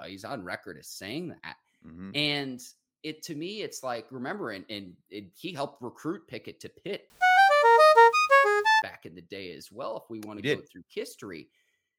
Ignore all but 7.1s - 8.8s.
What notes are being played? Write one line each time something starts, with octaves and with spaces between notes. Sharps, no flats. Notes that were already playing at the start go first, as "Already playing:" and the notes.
F#5
G5
D5
A#4
D#5
A#4
D#6
C#5
G#4
A5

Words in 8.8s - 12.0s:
back in the day as well, if we want to go through history.